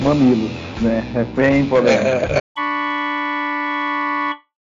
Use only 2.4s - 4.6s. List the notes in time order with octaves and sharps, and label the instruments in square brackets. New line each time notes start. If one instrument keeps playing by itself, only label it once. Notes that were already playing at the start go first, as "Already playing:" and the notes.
[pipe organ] D4 B5 C#6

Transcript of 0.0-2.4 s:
Mamilo né? É bem polêmico. É.